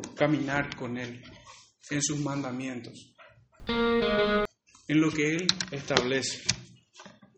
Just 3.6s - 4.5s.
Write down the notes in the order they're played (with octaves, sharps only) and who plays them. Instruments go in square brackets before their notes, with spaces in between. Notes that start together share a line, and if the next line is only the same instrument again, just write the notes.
[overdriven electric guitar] A#3
G#3
G#3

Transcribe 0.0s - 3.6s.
caminar con Él, en sus mandamientos,